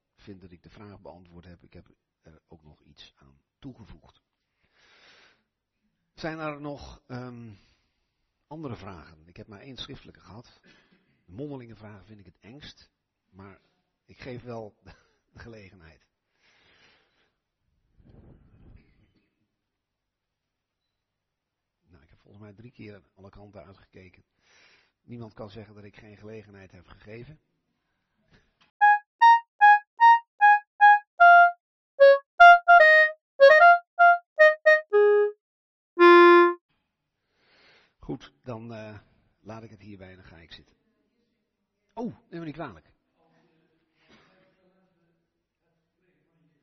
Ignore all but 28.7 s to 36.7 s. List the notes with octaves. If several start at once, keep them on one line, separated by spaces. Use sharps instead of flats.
G#5
A#5
G#5
A#5
G#5
G#5
F5
C#5
F5
F5
D#5
C#5
D#5
F5
F5
D#5
D#5
G#4
F4